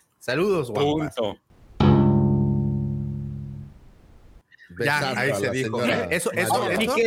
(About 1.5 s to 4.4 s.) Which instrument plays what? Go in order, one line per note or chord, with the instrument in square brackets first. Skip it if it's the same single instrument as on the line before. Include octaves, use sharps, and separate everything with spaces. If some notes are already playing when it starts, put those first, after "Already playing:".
[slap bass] C#2 G2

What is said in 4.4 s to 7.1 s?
Ya, ahí se dijo. Eso, eso,